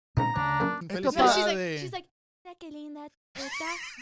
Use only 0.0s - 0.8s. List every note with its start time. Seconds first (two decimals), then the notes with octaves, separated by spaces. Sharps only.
0.17 C2 A#2 C#3 G#3 C4 D#4 A#5
0.36 D2 C#3 A3 D4 C#5
0.60 C#2 F#2 A#2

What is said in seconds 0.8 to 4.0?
esto No, pa- she's like felicidades. she's like "Mira qué linda teta."